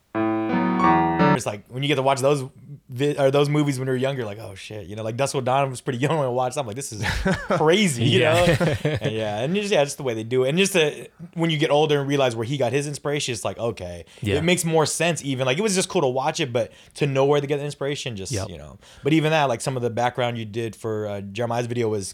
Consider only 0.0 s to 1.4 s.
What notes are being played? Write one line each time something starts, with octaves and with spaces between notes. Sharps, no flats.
A2
F#3 B3
C#6
E2 D6
D3 F#3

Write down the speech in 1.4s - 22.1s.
It's like when you get to watch those vi- or those movies when we were younger, like oh shit, you know, like Dusk Till Dawn was pretty young when I watched. I'm like this is crazy, you know. and yeah, and just yeah, just the way they do it, and just the, when you get older and realize where he got his inspiration, it's like okay, Yeah. it makes more sense. Even like it was just cool to watch it, but to know where to get the inspiration, just Yep. you know. But even that, like some of the background you did for uh, Jeremiah's video was